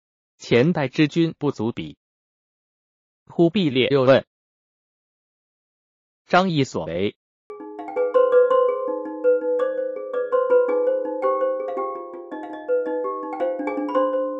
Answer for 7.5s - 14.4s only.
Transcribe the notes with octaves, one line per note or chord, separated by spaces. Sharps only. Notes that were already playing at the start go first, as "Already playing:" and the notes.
Already playing: G#4 G#5
D#4
D#4 F5
G5
G#4 B4 G#5
B4 C5 C6
B4 D5 D6
C5 C6
G#4
D#4
D#4
B4
D#4
C5 D5 D6
C5
G#4
B4 D5 D6
B4 C5 C6
F4 B4 B5
D#4 G#4 G#5
C5
D#4
G4 C5 G5
C5
G#4
F5
F4 G4 G5
F4
F4
D#4 D#5
F5
D#4 D#5
B4
D#4 D#5
G4
D#4
G5
F4 C5 F5
D4
G#4 G#5
D4
B5
D4 C5 C6
C5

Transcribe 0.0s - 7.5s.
前代之君不足比。忽必烈又问张毅所为，